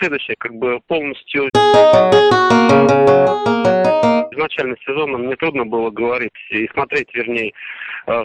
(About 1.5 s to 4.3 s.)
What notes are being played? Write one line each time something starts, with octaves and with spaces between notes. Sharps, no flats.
G#4
D#4
F#3
G#4
F#4
A#3
C#3
C#3
F#3
G#4
A#3
F#3
D#4
A#3